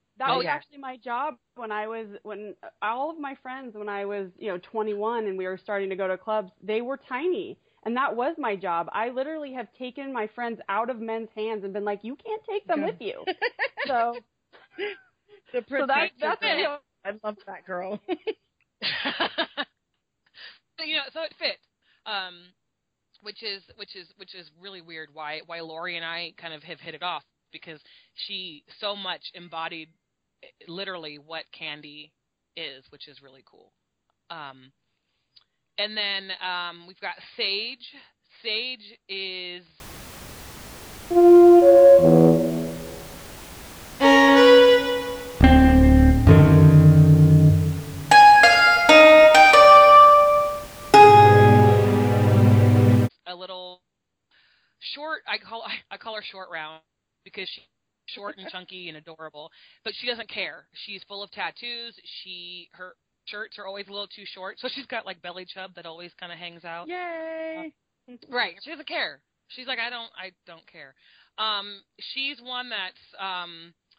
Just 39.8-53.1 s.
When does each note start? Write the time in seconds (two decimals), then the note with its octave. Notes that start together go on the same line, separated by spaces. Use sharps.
41.12 F4
41.62 C#5
41.99 E2
44.00 C#4 A#4
44.35 B4
45.41 D1 C4
46.27 F#2 D3 D#3
48.11 G#5
48.43 F5
48.89 D#4
49.35 G5
49.53 D5
50.94 G#2 B2 G3 G#4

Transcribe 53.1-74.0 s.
a little short. I call I call her short round because she's short and chunky and adorable, but she doesn't care. She's full of tattoos. She her shirts are always a little too short, so she's got like belly chub that always kind of hangs out. Yay! Right. She doesn't care. She's like, I don't, I don't care. Um, she's one that's, um,